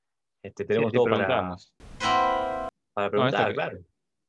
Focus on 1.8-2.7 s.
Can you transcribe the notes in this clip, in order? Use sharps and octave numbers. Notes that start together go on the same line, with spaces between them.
A#3 C4 E4 F#4 B4 C5